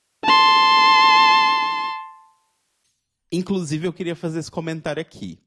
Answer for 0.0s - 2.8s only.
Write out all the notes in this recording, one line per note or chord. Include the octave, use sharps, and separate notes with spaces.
A5 C6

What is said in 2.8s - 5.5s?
Inclusive, eu queria fazer esse comentário aqui.